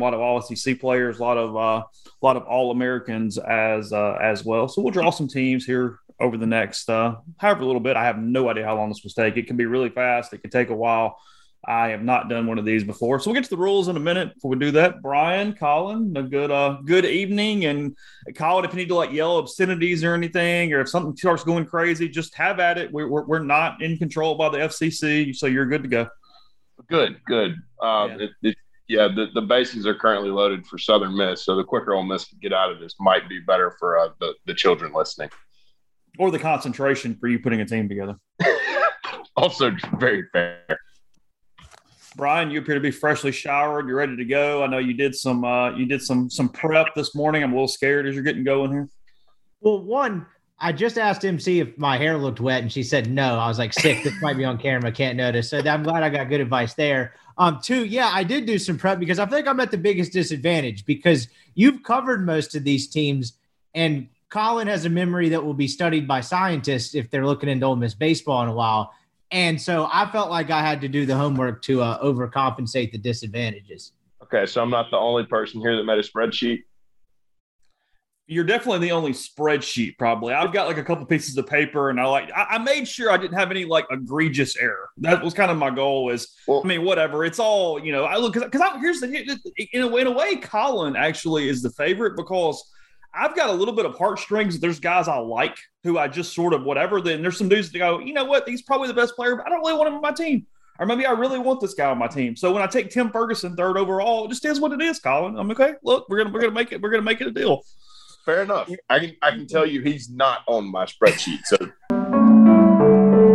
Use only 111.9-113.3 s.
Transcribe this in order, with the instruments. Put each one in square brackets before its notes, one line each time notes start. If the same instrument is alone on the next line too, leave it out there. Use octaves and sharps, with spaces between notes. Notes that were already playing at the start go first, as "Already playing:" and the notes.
Already playing: [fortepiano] G3 [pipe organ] B3
[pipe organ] A3 [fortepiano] C#4
[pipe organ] G3 [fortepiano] E4
[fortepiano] D3 [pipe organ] G3
[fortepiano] A3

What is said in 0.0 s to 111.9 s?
A lot of All SEC players. A lot of uh, a lot of All Americans as uh, as well. So we'll draw some teams here over the next uh, however a little bit. I have no idea how long this will take. It can be really fast. It can take a while. I have not done one of these before, so we'll get to the rules in a minute. Before we do that, Brian, Colin, a good uh, good evening, and Colin, if you need to like yell obscenities or anything, or if something starts going crazy, just have at it. We're, we're not in control by the FCC, so you're good to go. Good, good. Um, yeah. It, it, yeah, the, the bases are currently loaded for Southern Miss, so the quicker Ole Miss can get out of this might be better for uh, the the children listening or the concentration for you putting a team together. also, very fair. Brian, you appear to be freshly showered. You're ready to go. I know you did some uh, you did some some prep this morning. I'm a little scared as you're getting going here. Well, one, I just asked MC if my hair looked wet, and she said no. I was like, sick. This might be on camera. Can't notice. So I'm glad I got good advice there. Um, two, yeah, I did do some prep because I think I'm at the biggest disadvantage because you've covered most of these teams, and Colin has a memory that will be studied by scientists if they're looking into Ole Miss baseball in a while. And so I felt like I had to do the homework to uh, overcompensate the disadvantages. Okay, so I'm not the only person here that made a spreadsheet. You're definitely the only spreadsheet, probably. I've got like a couple pieces of paper, and I like I, I made sure I didn't have any like egregious error. That was kind of my goal. Is well, I mean, whatever. It's all you know. I look because here's the in a, in a way, Colin actually is the favorite because I've got a little bit of heartstrings. There's guys I like who I just sort of whatever. Then there's some dudes that go, you know what? He's probably the best player, but I don't really want him on my team. Or maybe I really want this guy on my team. So when I take Tim Ferguson third overall, it just is what it is, Colin. I'm okay. Look, we're gonna we're gonna make it. We're gonna make it a deal. Fair enough. I can I can tell you he's not on my spreadsheet, so